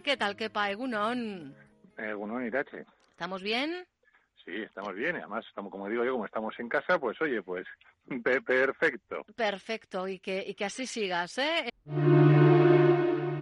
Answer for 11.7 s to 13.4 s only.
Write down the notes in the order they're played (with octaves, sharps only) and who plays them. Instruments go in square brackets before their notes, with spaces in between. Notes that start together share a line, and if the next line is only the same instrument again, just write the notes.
[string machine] D3 D#4 F4 F#4